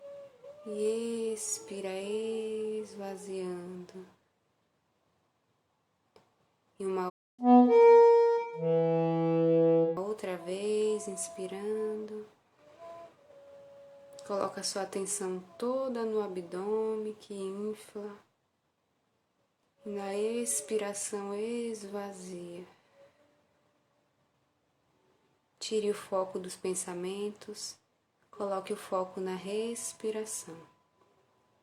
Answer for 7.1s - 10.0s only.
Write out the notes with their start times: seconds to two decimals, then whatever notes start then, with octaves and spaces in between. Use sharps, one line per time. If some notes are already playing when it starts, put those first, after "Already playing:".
7.41 B3
7.68 A#4
8.56 E3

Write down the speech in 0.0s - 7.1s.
e expira, esvaziando. E uma